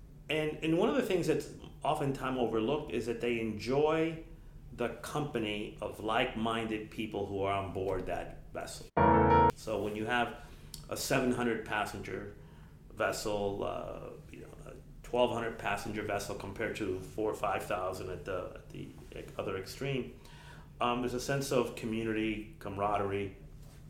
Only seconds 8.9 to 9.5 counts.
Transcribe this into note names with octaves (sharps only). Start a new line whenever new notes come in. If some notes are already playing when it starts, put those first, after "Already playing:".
E2 C#3 E3 A3 A#4
A4
A#4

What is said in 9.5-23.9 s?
So when you have a 700 passenger vessel, uh, 1,200 passenger vessel compared to four or 5,000 at the, at the other extreme, um, there's a sense of community, camaraderie,